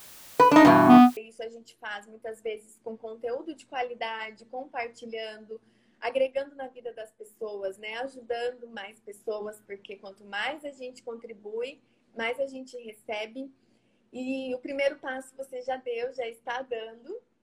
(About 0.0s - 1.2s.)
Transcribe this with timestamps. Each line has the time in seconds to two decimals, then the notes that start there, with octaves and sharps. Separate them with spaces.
0.40 B4
0.51 D4 D#4
0.65 G2 B2 E3
0.89 B3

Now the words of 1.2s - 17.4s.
Isso a gente faz muitas vezes com conteúdo de qualidade, compartilhando, agregando na vida das pessoas, né? Ajudando mais pessoas, porque quanto mais a gente contribui, mais a gente recebe. E o primeiro passo você já deu, já está dando.